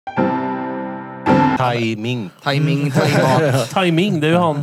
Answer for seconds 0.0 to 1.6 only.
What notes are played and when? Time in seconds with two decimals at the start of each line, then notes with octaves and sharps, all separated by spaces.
0.07 G5
0.17 C3 E3 G3 C4 A5
1.26 E2 D3 G3 C4 A5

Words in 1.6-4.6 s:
Timing. Timing, timing. Timing, det är ju han.